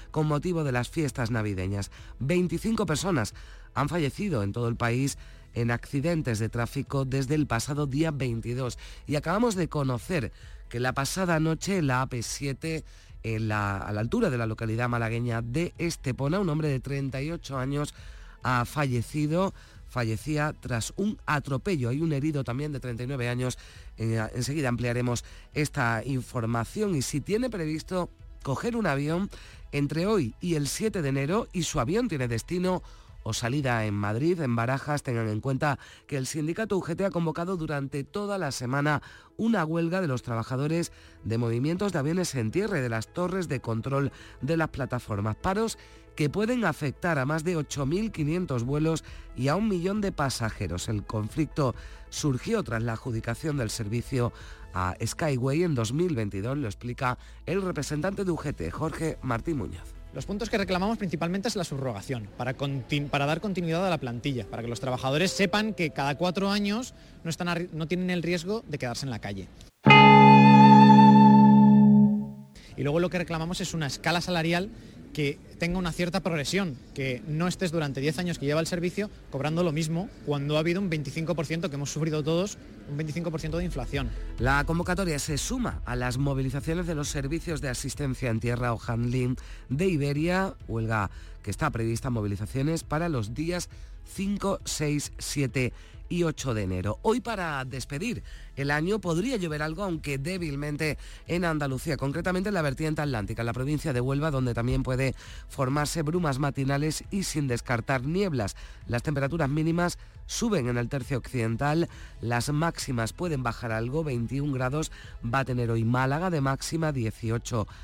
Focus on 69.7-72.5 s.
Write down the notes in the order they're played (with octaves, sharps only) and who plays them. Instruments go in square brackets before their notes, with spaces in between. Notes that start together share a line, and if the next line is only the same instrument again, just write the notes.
[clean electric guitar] C#2 G#4 [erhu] A5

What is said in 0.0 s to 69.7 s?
con motivo de las fiestas navideñas. 25 personas han fallecido en todo el país en accidentes de tráfico desde el pasado día 22 y acabamos de conocer que la pasada noche la AP7 a la altura de la localidad malagueña de Estepona, un hombre de 38 años ha fallecido fallecía tras un atropello. Hay un herido también de 39 años. Eh, enseguida ampliaremos esta información y si tiene previsto coger un avión entre hoy y el 7 de enero y su avión tiene destino o salida en Madrid, en Barajas, tengan en cuenta que el sindicato UGT ha convocado durante toda la semana una huelga de los trabajadores de movimientos de aviones en tierra y de las torres de control de las plataformas. Paros que pueden afectar a más de 8.500 vuelos y a un millón de pasajeros. El conflicto surgió tras la adjudicación del servicio a Skyway en 2022, lo explica el representante de UGT, Jorge Martín Muñoz. Los puntos que reclamamos principalmente es la subrogación, para, dar continuidad a la plantilla, para que los trabajadores sepan que cada cuatro años no, están no tienen el riesgo de quedarse en la calle.